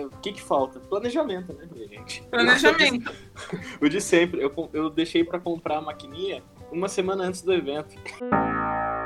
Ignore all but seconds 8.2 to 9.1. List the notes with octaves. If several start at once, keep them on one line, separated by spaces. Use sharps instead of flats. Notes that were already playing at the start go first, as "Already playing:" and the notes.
Already playing: B3
A1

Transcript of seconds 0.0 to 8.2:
O que que falta? Planejamento, né, minha gente? Planejamento. o de sempre. Eu, eu deixei pra comprar a maquininha uma semana antes do evento.